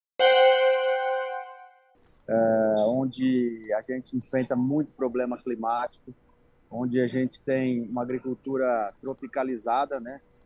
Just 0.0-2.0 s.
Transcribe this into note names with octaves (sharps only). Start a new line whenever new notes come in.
C5 F#5 G5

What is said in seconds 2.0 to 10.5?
é, onde a gente enfrenta muito problema climático, onde a gente tem uma agricultura tropicalizada, né,